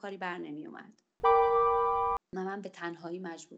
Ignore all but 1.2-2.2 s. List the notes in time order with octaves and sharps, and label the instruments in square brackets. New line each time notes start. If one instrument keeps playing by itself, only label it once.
[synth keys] A#4 G5 B5 D6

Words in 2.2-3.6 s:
و من به تنهایی مجبور